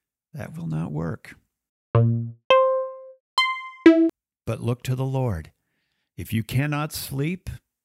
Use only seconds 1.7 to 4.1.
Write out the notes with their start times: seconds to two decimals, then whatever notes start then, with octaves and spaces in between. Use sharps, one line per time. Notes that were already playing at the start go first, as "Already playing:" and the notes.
1.95 A#2
2.50 C5
3.38 C6
3.86 E4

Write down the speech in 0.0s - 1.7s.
That will not work.